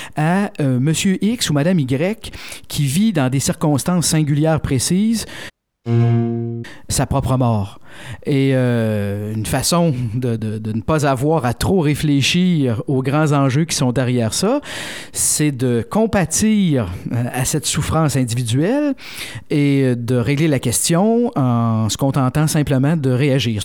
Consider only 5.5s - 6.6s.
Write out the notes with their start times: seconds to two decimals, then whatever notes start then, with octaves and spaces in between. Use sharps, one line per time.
5.86 A#2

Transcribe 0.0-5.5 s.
à euh, Monsieur X ou Madame Y qui vit dans des circonstances singulières précises